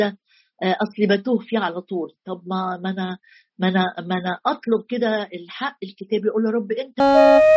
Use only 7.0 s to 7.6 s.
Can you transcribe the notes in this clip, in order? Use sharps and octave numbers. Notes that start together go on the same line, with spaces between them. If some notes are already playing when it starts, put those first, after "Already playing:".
Already playing: C#4
D#5